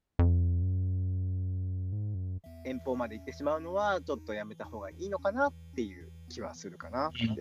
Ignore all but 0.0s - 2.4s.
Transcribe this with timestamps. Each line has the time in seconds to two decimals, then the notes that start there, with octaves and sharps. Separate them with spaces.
0.19 F2
0.62 F#2
1.92 G#2
2.15 F#2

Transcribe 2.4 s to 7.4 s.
遠方まで行ってしまうのは、ちょっとやめた方がいいのかなっていう気はするかなって。